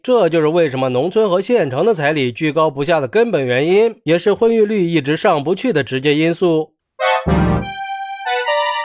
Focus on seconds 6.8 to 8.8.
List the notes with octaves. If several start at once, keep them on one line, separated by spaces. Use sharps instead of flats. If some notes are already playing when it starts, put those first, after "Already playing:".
C5 D#5 E5 F#5 A5 C#6
G#1 D2 A#2 D#3 F3 G3
G5
B4 F#5 A5
D5 A#5 B5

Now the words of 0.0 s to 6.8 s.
这就是为什么农村和县城的彩礼居高不下的根本原因，也是婚育率一直上不去的直接因素。